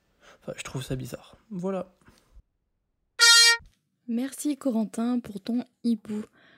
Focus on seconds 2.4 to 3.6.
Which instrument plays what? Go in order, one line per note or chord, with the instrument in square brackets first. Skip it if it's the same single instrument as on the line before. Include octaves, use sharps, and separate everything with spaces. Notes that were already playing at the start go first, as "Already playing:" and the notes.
[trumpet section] A#4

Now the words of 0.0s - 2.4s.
Je trouve ça bizarre. Voilà.